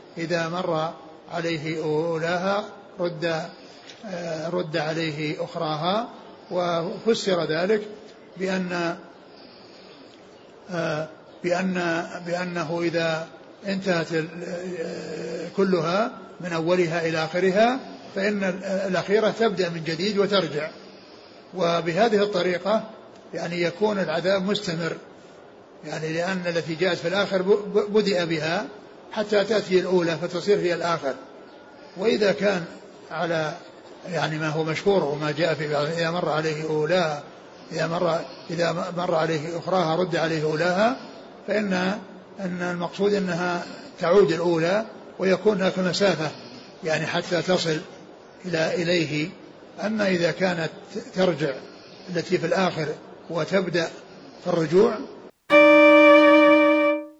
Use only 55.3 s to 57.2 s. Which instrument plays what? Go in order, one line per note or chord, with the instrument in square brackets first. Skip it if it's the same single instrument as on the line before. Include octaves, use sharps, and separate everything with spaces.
[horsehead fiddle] D#4 D5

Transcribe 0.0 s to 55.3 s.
إذا مر عليه أولاها رد آه، رد عليه أخراها وفسر ذلك بأن آه، بأن بأنه إذا انتهت كلها من أولها إلى آخرها فإن الأخيرة تبدأ من جديد وترجع. وبهذه الطريقة يعني يكون العذاب مستمر. يعني لأن التي جاءت في الآخر بدأ بها حتى تأتي الأولى فتصير هي الآخر. وإذا كان على يعني ما هو مشهور وما جاء في إذا مر عليه أولاها إذا مر إذا مر عليه أخراها رد عليه أولاها فإن أن المقصود أنها تعود الأولى ويكون هناك مسافة يعني حتى تصل إلى إليه. أما إذا كانت ترجع التي في الآخر وتبدأ في الرجوع